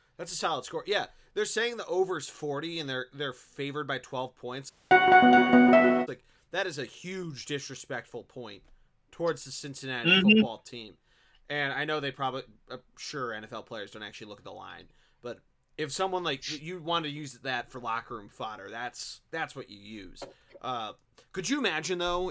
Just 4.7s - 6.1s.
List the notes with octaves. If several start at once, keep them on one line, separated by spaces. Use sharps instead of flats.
F#4 F#5
F#4 F#5
B3
F#4 F#5
B3 F#5
F#4 E5
F#4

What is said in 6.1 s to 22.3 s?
Like that is a huge disrespectful point towards the Cincinnati Mhm. football team. And I know they probably I'm sure NFL players don't actually look at the line, but if someone like you want to use that for locker room fodder, that's that's what you use. Uh, could you imagine though?